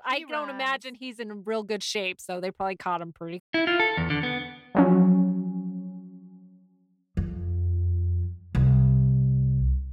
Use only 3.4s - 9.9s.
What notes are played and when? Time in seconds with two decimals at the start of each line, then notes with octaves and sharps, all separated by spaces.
3.54 E4
3.67 F4
3.80 A4
3.97 E2
4.10 D3
4.23 B3
4.75 F3 F#3 C#4
7.17 F2
8.55 C2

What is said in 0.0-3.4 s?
I he don't imagine he's in real good shape, so they probably caught him pretty